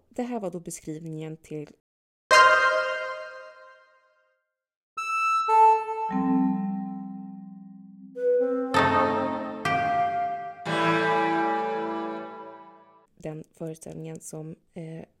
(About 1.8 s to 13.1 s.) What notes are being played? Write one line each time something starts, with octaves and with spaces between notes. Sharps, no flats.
C5 D#5 C6 F6 G6
E6
A4
F3 G3 C4
B4
C4
A3 D#4 A4
G4 F5
A2 E3 G3